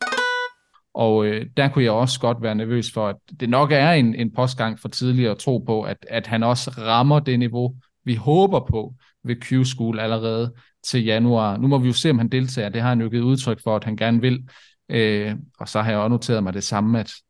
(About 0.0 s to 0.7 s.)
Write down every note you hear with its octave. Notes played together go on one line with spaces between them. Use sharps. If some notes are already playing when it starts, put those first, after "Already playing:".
F#5
D#5
C5
B4